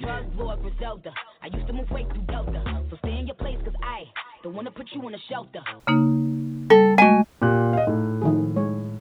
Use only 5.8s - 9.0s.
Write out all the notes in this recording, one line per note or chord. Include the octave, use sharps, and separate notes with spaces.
C#3 A#3 D#4
G3 A4
G#3 A3 F#4 D#5 G#5
A#2 G4 F#6
D#5 F5
A2 D#4 G#4
D#3 F3 G#4
G#3 C#5